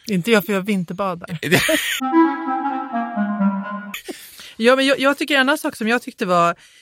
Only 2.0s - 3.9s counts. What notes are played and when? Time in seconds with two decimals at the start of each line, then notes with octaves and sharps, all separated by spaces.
2.01 C4
2.12 E4
2.24 C#4
2.46 C4
2.63 C#4
2.69 C4
2.93 A#3
3.16 G#3
3.39 G3
3.62 G#3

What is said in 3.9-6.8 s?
ja, men jag, jag tycker en annan sak som jag tyckte var